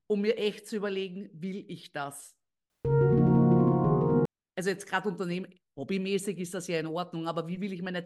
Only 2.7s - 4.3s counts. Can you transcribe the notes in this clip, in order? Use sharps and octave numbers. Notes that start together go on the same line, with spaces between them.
C#3 A#4
F#4
F3 A#3
D#4
F#4
F3 F4
F4
B3 D#4
F#4
D#3 G#4
A#4
G#3 B3 D#4